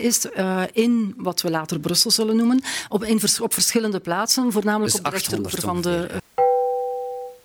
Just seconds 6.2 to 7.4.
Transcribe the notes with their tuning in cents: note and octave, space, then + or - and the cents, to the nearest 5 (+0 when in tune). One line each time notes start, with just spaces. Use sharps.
B4 +0 G5 +0